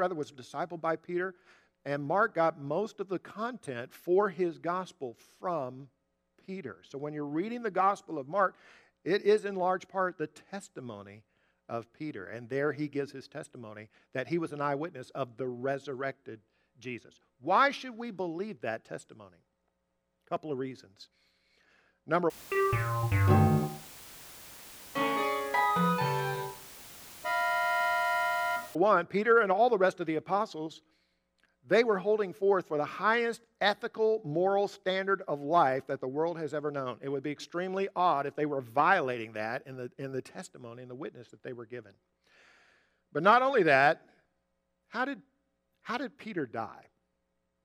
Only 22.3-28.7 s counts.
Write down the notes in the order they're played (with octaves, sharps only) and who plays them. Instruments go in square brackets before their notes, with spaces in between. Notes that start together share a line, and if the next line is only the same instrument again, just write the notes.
[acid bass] G4
A#2
G2
[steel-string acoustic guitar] D2 D#3
[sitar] D3 A3 [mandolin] C#4 [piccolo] C#6
[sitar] G#4 D5
[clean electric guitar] G#5 [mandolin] B5 [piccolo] D#6
[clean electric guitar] F3 [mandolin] B4
[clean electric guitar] C#3 A5 [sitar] G3 A4 [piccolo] G5
[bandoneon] D#5 F5 B5